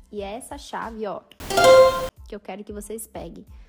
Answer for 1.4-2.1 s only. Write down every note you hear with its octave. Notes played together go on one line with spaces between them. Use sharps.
G4
F5
C5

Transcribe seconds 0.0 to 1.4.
E é essa chave, ó,